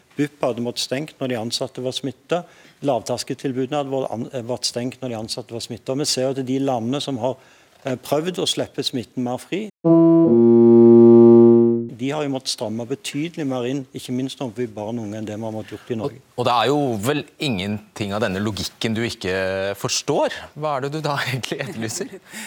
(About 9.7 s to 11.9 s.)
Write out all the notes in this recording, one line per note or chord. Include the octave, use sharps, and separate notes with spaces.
E3
A#2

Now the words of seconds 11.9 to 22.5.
De har jo måttet stramme betydelig mer inn, ikke minst overfor barn og unge, enn det vi har måttet gjort i Norge. Og, og, det er jo vel ingenting av denne logikken du ikke forstår? Hva er det du da egentlig etterlyser?